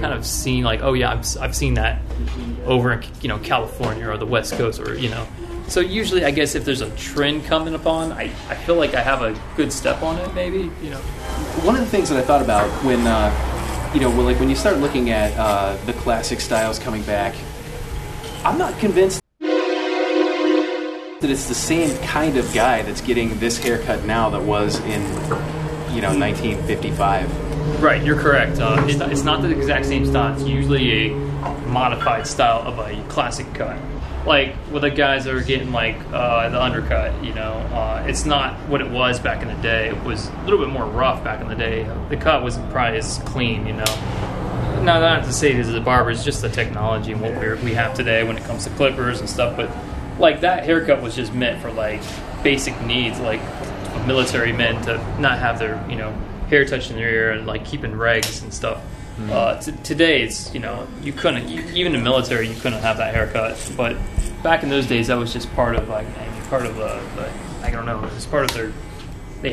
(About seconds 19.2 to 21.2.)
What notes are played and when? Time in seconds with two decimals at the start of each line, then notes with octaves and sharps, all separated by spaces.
19.39 D#4 F4 F#4 B4 C5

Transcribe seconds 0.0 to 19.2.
kind of seen like, oh yeah, I've, I've seen that over in you know California or the West Coast or you know. So usually, I guess if there's a trend coming upon, I, I feel like I have a good step on it. Maybe you know. One of the things that I thought about when, uh, you know, when, like when you start looking at uh, the classic styles coming back, I'm not convinced